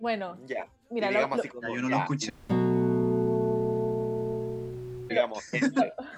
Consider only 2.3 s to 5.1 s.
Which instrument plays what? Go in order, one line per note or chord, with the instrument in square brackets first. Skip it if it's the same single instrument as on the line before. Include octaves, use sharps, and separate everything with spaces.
[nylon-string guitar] B2 F#3 F#4 [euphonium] A3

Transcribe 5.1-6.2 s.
digamos, este.